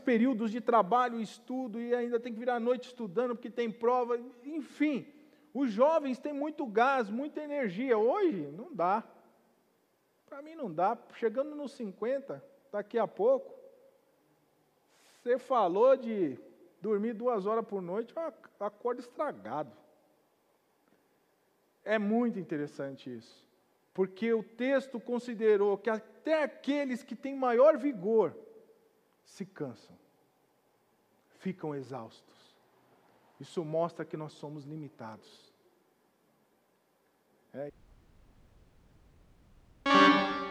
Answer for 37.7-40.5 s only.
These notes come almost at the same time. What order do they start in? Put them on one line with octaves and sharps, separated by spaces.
C#4 D4 G3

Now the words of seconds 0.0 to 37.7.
períodos de trabalho, estudo, e ainda tem que virar a noite estudando porque tem prova, enfim. Os jovens têm muito gás, muita energia. Hoje não dá. Para mim não dá. Chegando nos 50, daqui a pouco, você falou de dormir duas horas por noite, eu acordo estragado. É muito interessante isso porque o texto considerou que até aqueles que têm maior vigor se cansam, ficam exaustos. Isso mostra que nós somos limitados. É,